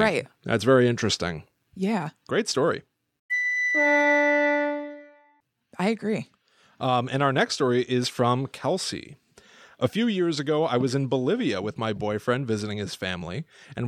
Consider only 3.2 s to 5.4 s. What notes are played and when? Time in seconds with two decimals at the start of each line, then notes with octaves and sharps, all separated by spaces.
3.30 B6
3.76 D4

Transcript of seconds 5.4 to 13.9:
I agree. Um, and our next story is from Kelsey. A few years ago, I was in Bolivia with my boyfriend visiting his family, and